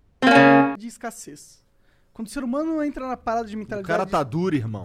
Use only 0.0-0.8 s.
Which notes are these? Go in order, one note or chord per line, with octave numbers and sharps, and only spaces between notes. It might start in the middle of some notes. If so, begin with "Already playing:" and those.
C#3 A#3 C4 C#4